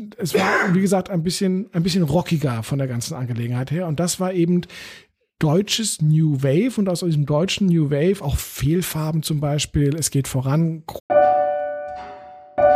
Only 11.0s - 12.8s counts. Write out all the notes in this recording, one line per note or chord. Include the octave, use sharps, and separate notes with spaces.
D5 F#5
D5 F#5